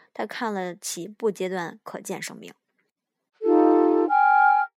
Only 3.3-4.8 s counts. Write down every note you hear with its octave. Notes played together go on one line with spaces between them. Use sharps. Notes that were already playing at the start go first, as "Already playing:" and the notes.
D#4 F4 G4 A4
G5 G#5 F6